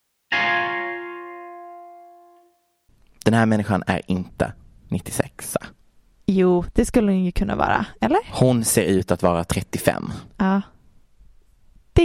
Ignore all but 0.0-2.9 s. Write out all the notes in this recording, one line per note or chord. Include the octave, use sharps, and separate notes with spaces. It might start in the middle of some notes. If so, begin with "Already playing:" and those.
F4 C#5 F5 G#5 A#5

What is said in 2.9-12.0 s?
Den här människan är inte 96. Jo, det skulle hon ju kunna vara. Eller? Hon ser ut att vara 35. Ja. Det